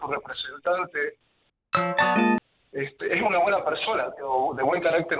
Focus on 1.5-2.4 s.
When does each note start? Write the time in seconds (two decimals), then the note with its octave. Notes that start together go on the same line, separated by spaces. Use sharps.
1.75 F3 C#5 E6
1.98 F#3 B3 D5 A5 C#6 D#6
2.16 G#3 A#3 F4 D#5 A5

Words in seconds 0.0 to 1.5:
tu representante